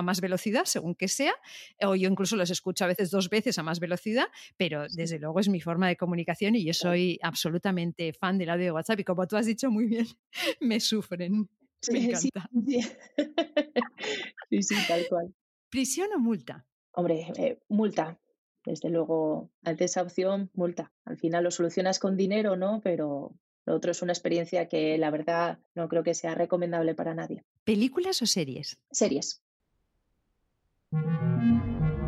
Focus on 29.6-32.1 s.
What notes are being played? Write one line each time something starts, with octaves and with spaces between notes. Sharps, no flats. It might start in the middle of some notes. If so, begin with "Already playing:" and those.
D#3
E3
B2
A#3
F#2
F#1
D#3
C#2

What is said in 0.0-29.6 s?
más velocidad, según que sea, o yo incluso los escucho a veces dos veces a más velocidad, pero desde luego es mi forma de comunicación y yo soy absolutamente fan del audio de WhatsApp. Y como tú has dicho muy bien, me sufren. Me encanta. Sí, sí, tal cual. ¿Prisión o multa? Hombre, eh, multa. Desde luego, ante esa opción, multa. Al final lo solucionas con dinero, ¿no? Pero lo otro es una experiencia que la verdad no creo que sea recomendable para nadie. ¿Películas o series? Series.